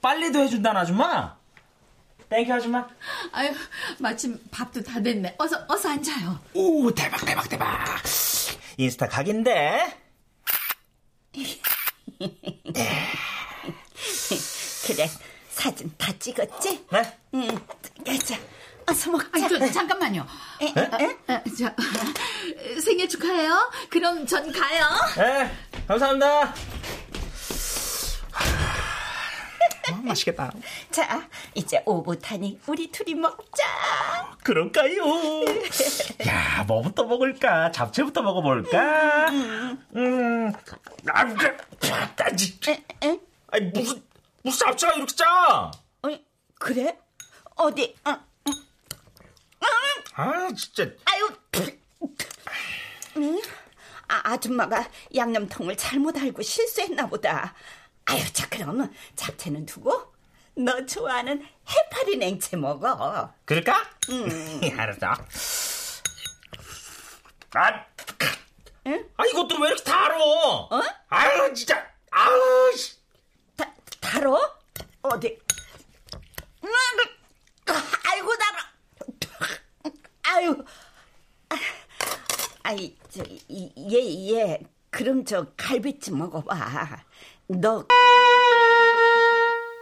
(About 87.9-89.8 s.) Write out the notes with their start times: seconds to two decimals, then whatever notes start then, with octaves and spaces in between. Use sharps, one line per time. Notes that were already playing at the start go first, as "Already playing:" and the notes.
Already playing: B4
88.51 A#4
88.97 A#4